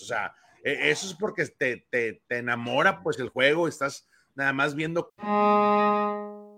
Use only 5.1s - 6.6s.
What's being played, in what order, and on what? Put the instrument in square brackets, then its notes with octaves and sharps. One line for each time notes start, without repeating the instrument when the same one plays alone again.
[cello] G#3